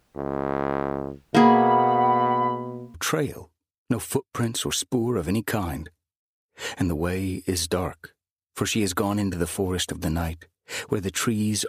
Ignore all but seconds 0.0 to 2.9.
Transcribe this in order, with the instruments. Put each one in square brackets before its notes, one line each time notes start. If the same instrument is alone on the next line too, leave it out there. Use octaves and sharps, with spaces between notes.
[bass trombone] C#2
[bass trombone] B2 [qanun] A#3 G#4 [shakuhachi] F#5 [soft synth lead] B5